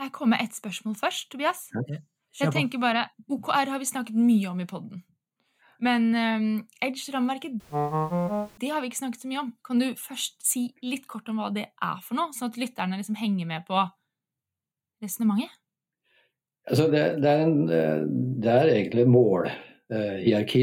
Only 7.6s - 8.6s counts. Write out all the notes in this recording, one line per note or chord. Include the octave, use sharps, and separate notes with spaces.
D3
D#3
F3
G#3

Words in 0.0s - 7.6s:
jeg komme med ett spørsmål først, Tobias? Okay. Jeg tenker bare, OKR har vi snakket mye om i poden. Men um, Edge-rammeverket